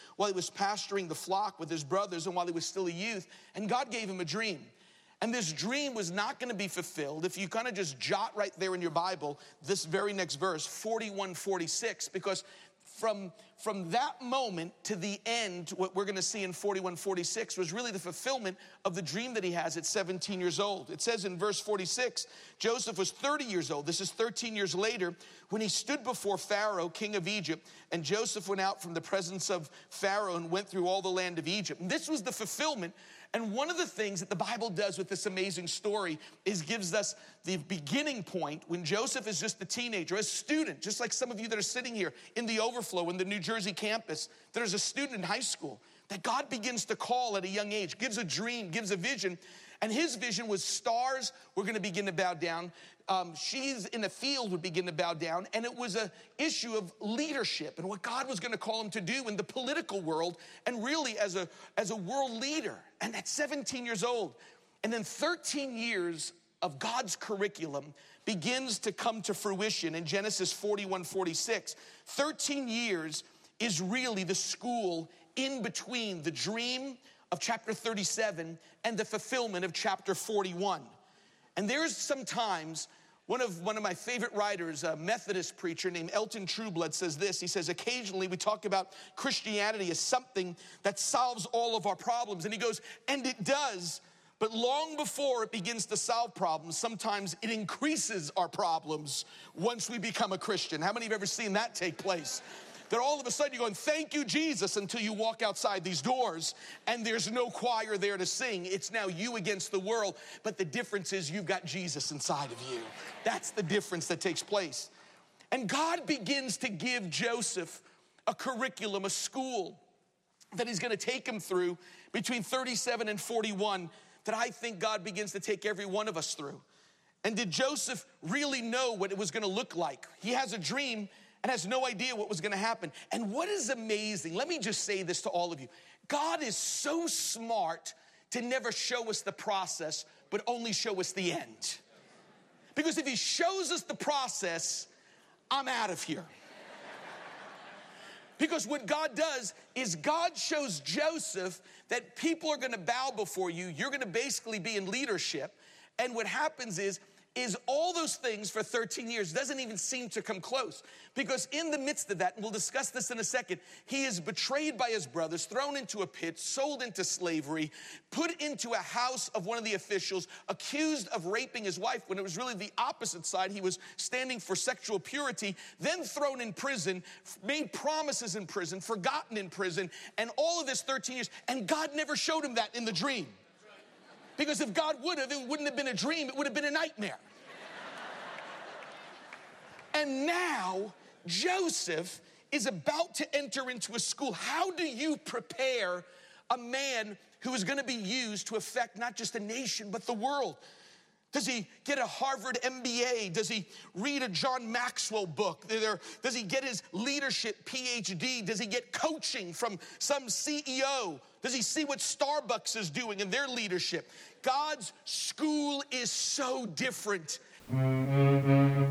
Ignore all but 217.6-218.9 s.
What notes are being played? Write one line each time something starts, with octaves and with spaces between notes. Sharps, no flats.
C3
C#3
C#3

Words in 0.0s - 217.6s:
while he was pasturing the flock with his brothers and while he was still a youth, and God gave him a dream. And this dream was not going to be fulfilled if you kind of just jot right there in your Bible this very next verse, 41 46, because from, from that moment to the end, what we're going to see in 41 46 was really the fulfillment of the dream that he has at 17 years old. It says in verse 46 Joseph was 30 years old. This is 13 years later when he stood before Pharaoh, king of Egypt, and Joseph went out from the presence of Pharaoh and went through all the land of Egypt. And this was the fulfillment and one of the things that the Bible does with this amazing story is gives us the beginning point when Joseph is just a teenager, a student, just like some of you that are sitting here in the overflow in the New Jersey campus. There's a student in high school that God begins to call at a young age, gives a dream, gives a vision. And his vision was stars were going to begin to bow down. Um, she's in the field would begin to bow down. And it was a issue of leadership and what God was going to call him to do in the political world and really as a, as a world leader. And at 17 years old. And then 13 years of God's curriculum begins to come to fruition in Genesis 41 46. 13 years is really the school in between the dream of chapter 37 and the fulfillment of chapter 41. And there's sometimes one of one of my favorite writers, a Methodist preacher named Elton Trueblood, says this. He says, occasionally we talk about Christianity as something that solves all of our problems. And he goes, and it does. But long before it begins to solve problems, sometimes it increases our problems once we become a Christian. How many have ever seen that take place? That all of a sudden you're going, Thank you, Jesus, until you walk outside these doors and there's no choir there to sing. It's now you against the world. But the difference is you've got Jesus inside of you. That's the difference that takes place. And God begins to give Joseph a curriculum, a school that he's going to take him through between 37 and 41 that I think God begins to take every one of us through. And did Joseph really know what it was going to look like? He has a dream and has no idea what was going to happen. And what is amazing, let me just say this to all of you God is so smart to never show us the process, but only show us the end. Because if He shows us the process, I'm out of here. Because what God does is God shows Joseph that people are gonna bow before you. You're gonna basically be in leadership. And what happens is is all those things for 13 years doesn't even seem to come close. Because in the midst of that, and we'll discuss this in a second, he is betrayed by his brothers, thrown into a pit, sold into slavery, put into a house of one of the officials, accused of raping his wife when it was really the opposite side. He was standing for sexual purity, then thrown in prison, made promises in prison, forgotten in prison, and all of this 13 years. And God never showed him that in the dream. Because if God would have, it wouldn't have been a dream, it would have been a nightmare. and now Joseph is about to enter into a school. How do you prepare a man who is going to be used to affect not just a nation, but the world? Does he get a Harvard MBA? Does he read a John Maxwell book? Does he get his leadership PhD? Does he get coaching from some CEO? Does he see what Starbucks is doing in their leadership? God's school is so different